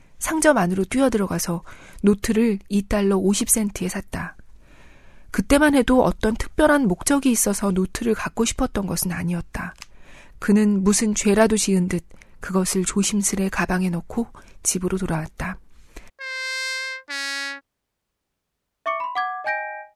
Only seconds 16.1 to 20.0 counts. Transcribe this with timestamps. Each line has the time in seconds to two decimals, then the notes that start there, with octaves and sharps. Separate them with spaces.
16.20 C5
17.09 C#4
18.86 E5 C#6 D6 C#7
19.00 B5 C6
19.15 F#5 D6 G#6
19.44 D#5 G5 G#5 G6 A#6 D7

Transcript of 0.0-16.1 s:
상점 안으로 뛰어들어가서 노트를 2달러 50센트에 샀다. 그때만 해도 어떤 특별한 목적이 있어서 노트를 갖고 싶었던 것은 아니었다. 그는 무슨 죄라도 지은 듯 그것을 조심스레 가방에 넣고 집으로 돌아왔다.